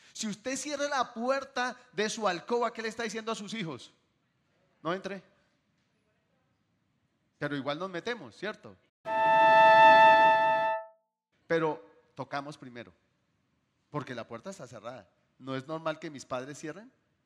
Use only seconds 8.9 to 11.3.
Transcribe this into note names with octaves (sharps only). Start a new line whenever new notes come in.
E5 A5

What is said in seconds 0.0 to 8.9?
Si usted cierra la puerta de su alcoba, ¿qué le está diciendo a sus hijos? No entre. Pero igual nos metemos, ¿cierto?